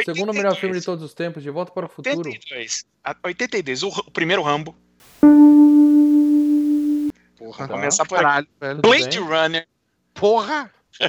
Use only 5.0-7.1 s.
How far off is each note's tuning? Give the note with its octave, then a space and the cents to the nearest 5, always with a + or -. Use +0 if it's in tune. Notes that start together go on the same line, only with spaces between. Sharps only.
D4 +10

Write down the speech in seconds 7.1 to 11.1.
Porra, começar por caralho, velho. Blade Runner. Porra!